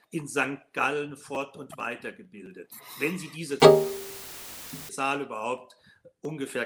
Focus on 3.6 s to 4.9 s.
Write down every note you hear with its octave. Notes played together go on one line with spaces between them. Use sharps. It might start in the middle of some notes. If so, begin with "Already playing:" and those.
A#3 G4 G#4 C#5 D#5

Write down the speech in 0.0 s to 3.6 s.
in St. Gallen fort- und weitergebildet, wenn Sie diese